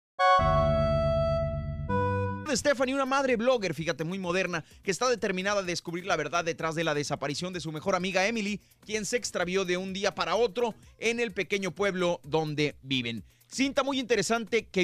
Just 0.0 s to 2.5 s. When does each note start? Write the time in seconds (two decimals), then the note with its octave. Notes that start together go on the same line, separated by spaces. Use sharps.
0.19 C#5 F#5 C#6
0.39 F#1 D2 E5
1.89 G2 B4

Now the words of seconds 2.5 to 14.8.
de Stephanie, una madre blogger, fíjate, muy moderna, que está determinada a descubrir la verdad detrás de la desaparición de su mejor amiga Emily, quien se extravió de un día para otro en el pequeño pueblo donde viven. Cinta muy interesante que